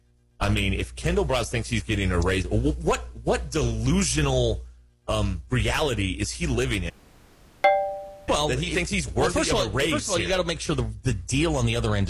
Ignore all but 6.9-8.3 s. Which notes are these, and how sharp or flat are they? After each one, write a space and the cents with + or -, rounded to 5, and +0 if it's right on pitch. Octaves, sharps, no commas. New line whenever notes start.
D5 +0 G5 +0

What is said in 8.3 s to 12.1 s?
Well, that he thinks he's well, worthy first of all, a raise. First of all, you got to make sure the the deal on the other end